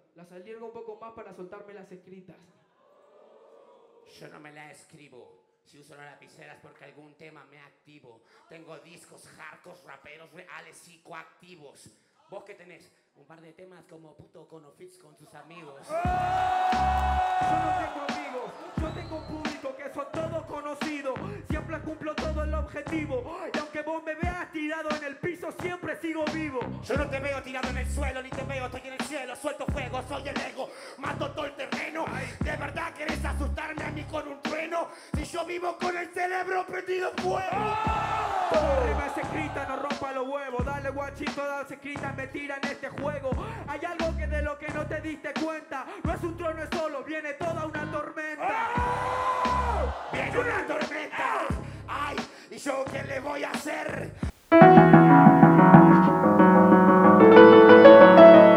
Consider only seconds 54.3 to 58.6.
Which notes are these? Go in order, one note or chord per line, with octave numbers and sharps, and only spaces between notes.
E4
E2 F#4
E2
E2
C#3
E2
E2
F#3
E2
F#3
F#3
G#2
F#3
G#2
F#3
F#3
G#2
A2 A4
A4
A2 B4
A2 A4
A2 B4
A2 C#5
F#3 C#5
A2 E5
A2 D#5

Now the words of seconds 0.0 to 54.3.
Las aliergo un poco más para soltarme las escritas. Yo no me la escribo. Si uso las lapiceras porque algún tema me activo. Tengo discos hardcore, raperos reales psicoactivos. ¿Vos qué tenés? Un par de temas como puto con fits con tus amigos. Yo no tengo amigos, yo tengo que son todos conocidos. Siempre cumplo todo el objetivo. Y aunque vos me veas tirado en el piso, siempre sigo vivo. Yo no te veo tirado en el suelo, ni te veo, estoy en el cielo, suelto fuego, soy el ego, mato todo el terreno. ¿De verdad querés asustarme a mí con un trueno? Si yo vivo con el cerebro prendido fuego. Todo rima es escrita, no rompa los huevos. Dale guachito, todas escritas me tiran este juego. Hay algo que de lo que no te diste cuenta. No es un trono, es solo, viene toda una tormenta. Viene una tormenta. Ay, ¿y yo qué le voy a hacer?